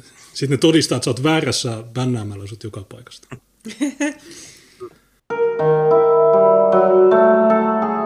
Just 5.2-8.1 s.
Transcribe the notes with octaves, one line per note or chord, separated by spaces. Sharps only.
A#4
D#3
E4
G3
F#3
A3
A4
G#4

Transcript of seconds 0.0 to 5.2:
sitten ne todistaa, että sä oot väärässä bännäämällä sut joka paikasta.